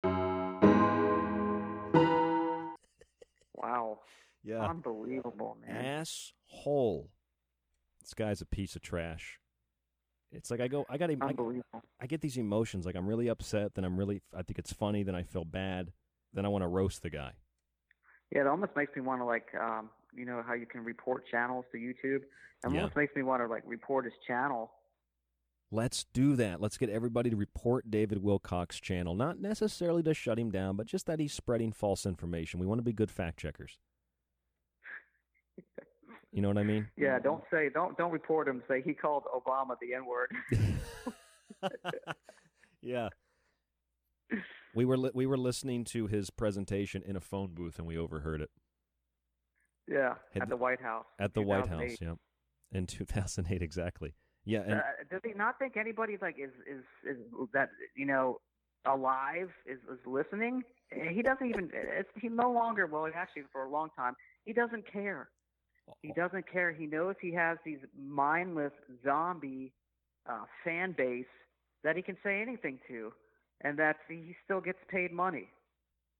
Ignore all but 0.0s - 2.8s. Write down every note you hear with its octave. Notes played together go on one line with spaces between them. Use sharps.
F#2
E2 G#2 G#3 B3
E3 B4 A#5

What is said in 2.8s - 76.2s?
Wow. Yeah. Unbelievable, man. Asshole. This guy's a piece of trash. It's like I go, I got, I, I get these emotions. Like I'm really upset, then I'm really, I think it's funny, then I feel bad, then I want to roast the guy. Yeah, it almost makes me want to like, um, you know, how you can report channels to YouTube. It Yeah. almost makes me want to like report his channel. Let's do that. Let's get everybody to report David Wilcock's channel. Not necessarily to shut him down, but just that he's spreading false information. We want to be good fact checkers. You know what I mean? Yeah, don't say don't don't report him. Say he called Obama the N word. Yeah. We were li- we were listening to his presentation in a phone booth and we overheard it yeah, Had at the- White House. at the White House. Yeah, in 2008 exactly. Yeah, and uh, does he not think anybody like is is is that you know alive is is listening? He doesn't even. It's, he no longer. Well, actually, for a long time, he doesn't care. He doesn't care. He knows he has these mindless zombie uh, fan base that he can say anything to, and that he still gets paid money.